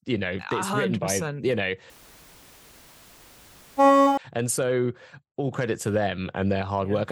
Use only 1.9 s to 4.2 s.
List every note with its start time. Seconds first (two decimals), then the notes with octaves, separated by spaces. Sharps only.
3.78 C#4